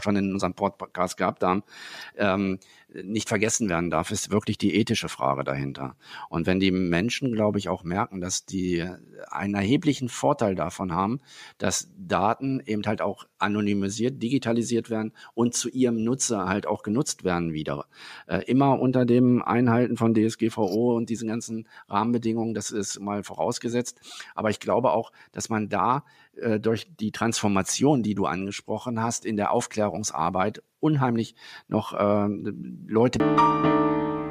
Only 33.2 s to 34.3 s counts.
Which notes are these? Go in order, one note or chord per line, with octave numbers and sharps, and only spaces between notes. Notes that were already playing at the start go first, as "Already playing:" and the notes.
Already playing: D#3 A3 D4
A#5 D6
D#3 A3 D4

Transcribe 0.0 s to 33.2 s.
schon in unserem Podcast gehabt haben, ähm, nicht vergessen werden darf, ist wirklich die ethische Frage dahinter. Und wenn die Menschen, glaube ich, auch merken, dass die einen erheblichen Vorteil davon haben, dass Daten eben halt auch anonymisiert, digitalisiert werden und zu ihrem Nutzer halt auch genutzt werden wieder. Äh, immer unter dem Einhalten von DSGVO und diesen ganzen Rahmenbedingungen, das ist mal vorausgesetzt. Aber ich glaube auch, dass man da äh, durch die Transformation, die du angesprochen hast, in der Aufklärungsarbeit unheimlich noch äh, Leute